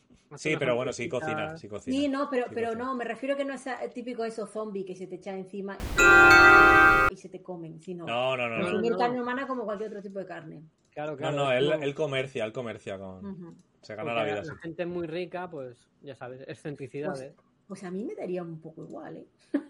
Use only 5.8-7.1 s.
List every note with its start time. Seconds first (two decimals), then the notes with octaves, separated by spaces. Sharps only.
5.98 G#2 F4 G4 F6 D#7 E7
6.30 D#6 G6 C#7